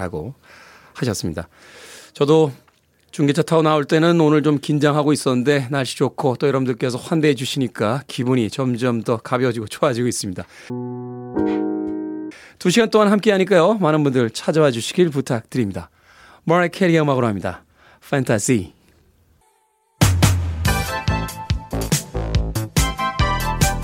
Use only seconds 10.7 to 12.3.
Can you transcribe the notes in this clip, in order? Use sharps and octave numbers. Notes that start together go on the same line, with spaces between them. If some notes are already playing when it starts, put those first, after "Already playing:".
Already playing: B2 B3
G#3 D#4 F#4 A#4